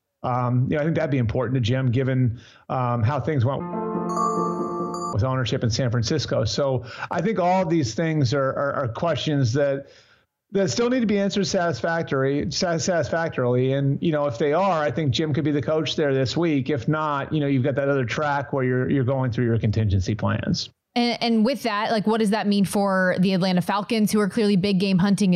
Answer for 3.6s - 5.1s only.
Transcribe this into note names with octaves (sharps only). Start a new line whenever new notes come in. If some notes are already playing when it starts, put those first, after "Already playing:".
Already playing: F3 F4
A3
F3
C#6
A3 D6
F3
F3
F3
D6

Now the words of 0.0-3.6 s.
Um, you know, I think that'd be important to Jim, given um, how things went